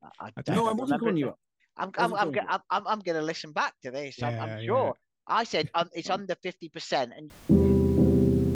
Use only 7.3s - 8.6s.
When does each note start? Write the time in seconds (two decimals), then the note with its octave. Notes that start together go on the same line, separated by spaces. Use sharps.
7.49 E2 C3 G3
7.98 E2 C3 G3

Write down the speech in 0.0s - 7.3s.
I, I don't no, I wasn't calling you up. I'm, I'm, I'm, I'm, I'm, I'm going to listen back to this. Yeah, I'm, I'm sure. Yeah. I said um, it's under 50%, and